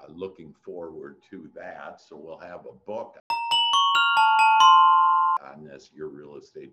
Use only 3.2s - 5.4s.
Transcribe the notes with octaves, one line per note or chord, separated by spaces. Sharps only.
A#5
A#5 F#7
C#6
F6 F7
A5
A5
C6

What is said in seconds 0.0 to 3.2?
looking forward to that. So we'll have a book